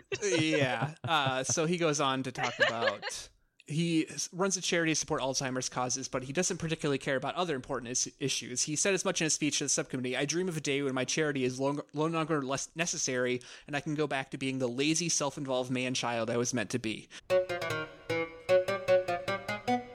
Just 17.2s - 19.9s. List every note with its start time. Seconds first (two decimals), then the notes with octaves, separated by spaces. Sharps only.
17.30 F#3
17.49 F3
17.62 E3
17.70 D#3
18.10 E3
18.49 F#3
18.68 G3
18.88 F#3
19.08 F3
19.28 G3
19.49 G#3
19.68 B3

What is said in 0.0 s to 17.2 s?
yeah. Uh, so he goes on to talk about he runs a charity to support Alzheimer's causes, but he doesn't particularly care about other important is- issues. He said as much in a speech to the subcommittee I dream of a day when my charity is long- no longer less necessary and I can go back to being the lazy, self involved man child I was meant to be.